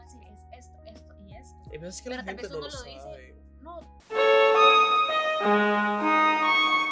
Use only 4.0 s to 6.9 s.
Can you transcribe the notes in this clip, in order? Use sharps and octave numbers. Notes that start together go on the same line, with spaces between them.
A4 C#5
D#6
D#5
G#3
D#4 D#6
C#6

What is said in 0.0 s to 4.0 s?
decir es esto, esto y esto. Pero, es que Pero tal vez uno lo, dice, no,